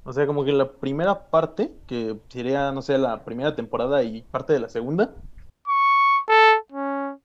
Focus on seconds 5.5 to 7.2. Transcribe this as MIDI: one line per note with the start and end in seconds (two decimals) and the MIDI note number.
5.68 6.21 85
6.29 6.57 69
6.72 7.12 61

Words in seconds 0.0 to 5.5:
O sea, como que la primera parte, que sería, no sé, la primera temporada y parte de la segunda,